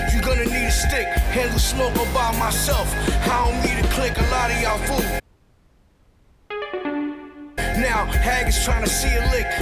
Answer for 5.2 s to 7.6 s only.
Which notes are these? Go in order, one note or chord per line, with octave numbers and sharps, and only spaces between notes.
G#4
D5
F#4
D4